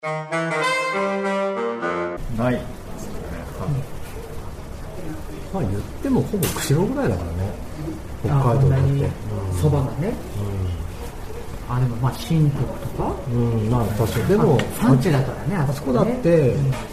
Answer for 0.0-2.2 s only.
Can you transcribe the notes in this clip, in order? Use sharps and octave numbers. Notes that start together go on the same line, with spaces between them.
D#3
E3
D#3
C5
G3
G3
A#2
F2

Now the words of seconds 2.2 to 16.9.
ないですよねまあ言ってもほぼ釧路ぐらいだからね。北あ海道だって。そばがねあでもまあ新国とか？うん、うん、まあ確かに。でも産地だからねああそこだって